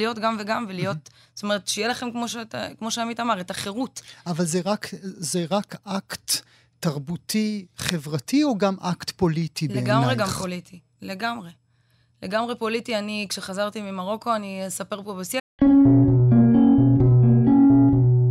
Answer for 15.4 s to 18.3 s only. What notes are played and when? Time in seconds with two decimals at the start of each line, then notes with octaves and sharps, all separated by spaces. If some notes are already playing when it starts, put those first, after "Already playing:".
15.62 C#4
15.85 B2
16.08 B2
16.32 A#3
16.54 C#4
16.78 B2
17.00 B2
17.23 A#3
17.47 C#4
17.70 B2
17.93 B2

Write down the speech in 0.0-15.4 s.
להיות גם וגם ולהיות, זאת אומרת, שיהיה לכם, כמו, שאתה, כמו שעמית אמר, את החירות. אבל זה רק, זה רק אקט תרבותי, חברתי, או גם אקט פוליטי בעינייך? לגמרי גם פוליטי, לגמרי. לגמרי פוליטי. אני, כשחזרתי ממרוקו, אני אספר פה בשיא